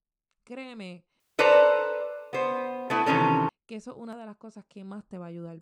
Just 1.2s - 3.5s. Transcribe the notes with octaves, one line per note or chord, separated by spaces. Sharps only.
A4 B4 C5 D5 A5 A#5
B3 C5
A3 B3 E4
C3 D#3 E3 C#4 A4